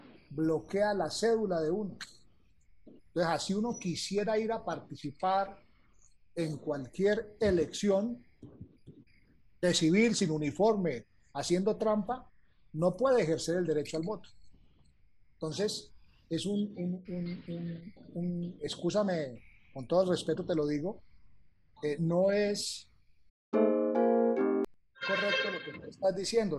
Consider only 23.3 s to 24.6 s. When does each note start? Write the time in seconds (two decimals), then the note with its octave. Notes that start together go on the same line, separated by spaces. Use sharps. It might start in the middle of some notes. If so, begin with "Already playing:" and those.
23.53 A3 A#3 D#4 G#4 C5 D#5
23.95 A#3 F4 G#4 C5 F5 G#5
24.37 A3 C4 D#4 G4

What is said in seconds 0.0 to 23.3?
bloquea la cédula de uno. Entonces, así uno quisiera ir a participar en cualquier elección de civil sin uniforme, haciendo trampa, no puede ejercer el derecho al voto. Entonces, es un, un, excúsame, con todo el respeto te lo digo, no es